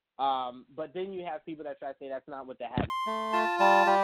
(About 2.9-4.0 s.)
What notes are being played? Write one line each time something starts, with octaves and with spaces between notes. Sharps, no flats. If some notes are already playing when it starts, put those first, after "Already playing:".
Already playing: C6
A3
F4 A5
G3 A5
G3 G4